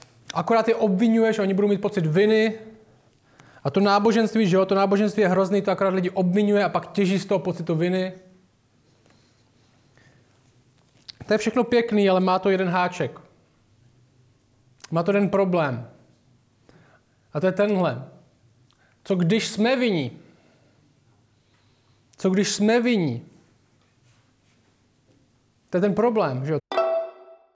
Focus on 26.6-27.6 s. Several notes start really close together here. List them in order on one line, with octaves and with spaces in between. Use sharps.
G4 F#4 E5